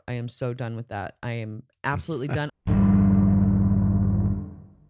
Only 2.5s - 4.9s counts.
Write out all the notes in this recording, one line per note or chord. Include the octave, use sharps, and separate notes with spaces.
G#1 F2 D3 G3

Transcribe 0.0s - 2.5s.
I am so done with that. I am absolutely done.